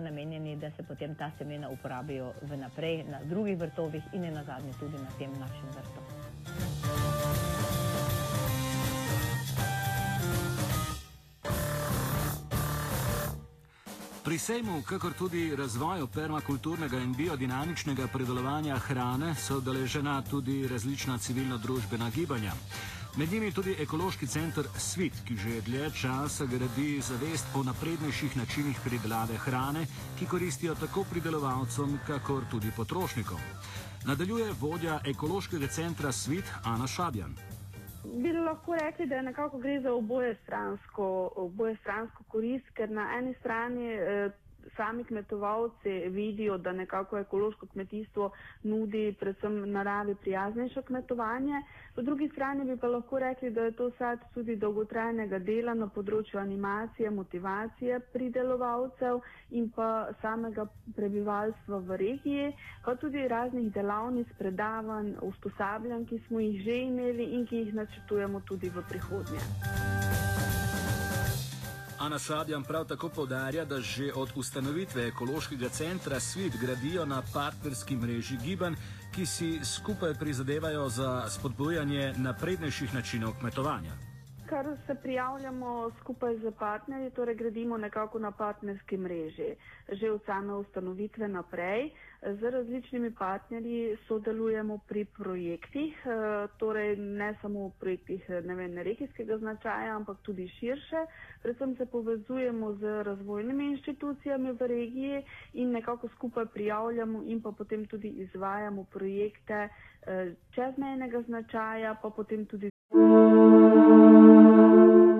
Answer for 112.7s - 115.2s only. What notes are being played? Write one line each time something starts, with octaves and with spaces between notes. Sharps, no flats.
A3 E4
D#4
E4
F4
F4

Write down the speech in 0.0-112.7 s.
namenjeni, da se potem ta semena uporabijo vnaprej na drugih vrtovih in na zadnje tudi na tem našem vrtu. Pri sejmu, kakor tudi razvoju permakulturnega in biodinamičnega predelovanja hrane, so deležena tudi različna civilno-družbena gibanja. Med njimi tudi ekološki center Svit, ki že dlje časa gradi zavest o naprednejših načinih pridelave hrane, ki koristijo tako pridelovalcem, kakor tudi potrošnikom. Nadaljuje vodja ekološkega centra Svit Ana Šabjan bi lahko rekli, da nekako gre za oboje stransko, oboje stransko korist, ker na eni strani eh, sami kmetovalci vidijo, da nekako ekološko kmetijstvo nudi predvsem naravi prijaznejše kmetovanje. Po drugi strani bi pa lahko rekli, da je to sad tudi dolgotrajnega dela na področju animacije, motivacije pridelovalcev in pa samega prebivalstva v regiji, pa tudi raznih delavnic, predavanj, usposabljanj, ki smo jih že imeli in ki jih načrtujemo tudi v prihodnje. Ana Šabjan prav tako povdarja, da že od ustanovitve ekološkega centra Svit gradijo na partnerski mreži gibanj, ki si skupaj prizadevajo za spodbujanje naprednejših načinov kmetovanja. kar se prijavljamo skupaj z partnerji, torej gradimo nekako na partnerski mreži. Že od same ustanovitve naprej z različnimi partnerji sodelujemo pri projektih, eh, torej ne samo v projektih ne vem, regijskega značaja, ampak tudi širše. Predvsem se povezujemo z razvojnimi inštitucijami v regiji in nekako skupaj prijavljamo in pa potem tudi izvajamo projekte eh, čezmejnega značaja, pa potem tudi